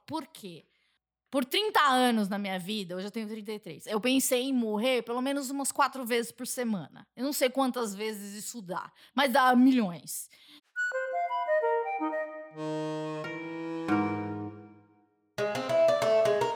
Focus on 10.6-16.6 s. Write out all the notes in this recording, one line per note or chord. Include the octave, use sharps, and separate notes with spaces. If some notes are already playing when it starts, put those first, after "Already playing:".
F#6
C5
F5
B5
D#5
A#4
G5
D#4
D#5
D#3
E3 A#4
G#2 A#4
G#3
C4
E4
D5
A3
G#3
A#4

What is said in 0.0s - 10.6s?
Por quê? Por 30 anos na minha vida, hoje eu tenho 33, eu pensei em morrer pelo menos umas quatro vezes por semana. Eu não sei quantas vezes isso dá, mas dá milhões.